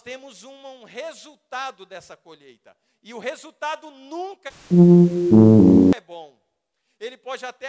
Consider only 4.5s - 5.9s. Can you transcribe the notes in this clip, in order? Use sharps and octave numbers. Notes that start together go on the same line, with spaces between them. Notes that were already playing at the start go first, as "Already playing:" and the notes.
F3
A2
F#2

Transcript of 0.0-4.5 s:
temos um, um resultado dessa colheita. E o resultado nunca